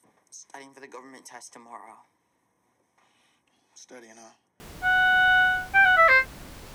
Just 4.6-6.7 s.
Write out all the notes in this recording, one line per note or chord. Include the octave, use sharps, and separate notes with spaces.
F#5
G5
F#5
E5
C5